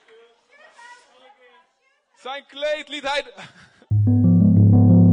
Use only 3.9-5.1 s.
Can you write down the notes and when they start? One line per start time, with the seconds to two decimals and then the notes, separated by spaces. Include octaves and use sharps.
3.91 G#2
4.07 B3
4.24 F3
4.40 G#3
4.57 G#2
4.73 B3
4.89 F3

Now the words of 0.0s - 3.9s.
Zijn kleed liet hij...